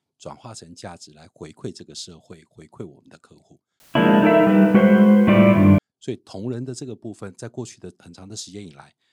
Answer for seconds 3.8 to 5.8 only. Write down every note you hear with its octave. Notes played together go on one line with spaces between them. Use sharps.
F3 G#3 A#3 D4 E4
D#4 A4 A#4 E5
G3 B4
G#3 F#4 B4 C5
A2 G3 A3 E4 F4 D5
G2 D#3 D4